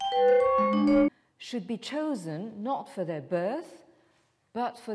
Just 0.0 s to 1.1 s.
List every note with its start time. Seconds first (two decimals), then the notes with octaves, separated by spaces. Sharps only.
0.01 G5
0.12 B4
0.28 C5
0.40 C#6
0.58 G#3
0.73 D4
0.87 C#5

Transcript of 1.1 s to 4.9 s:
should be chosen not for their birth, but for